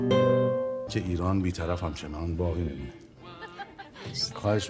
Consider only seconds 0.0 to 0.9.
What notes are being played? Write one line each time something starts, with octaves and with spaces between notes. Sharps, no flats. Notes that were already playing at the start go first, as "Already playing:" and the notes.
Already playing: B2 G3
C5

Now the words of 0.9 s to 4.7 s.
که ایران بیطرف همچنان باقی نمونه. خواهش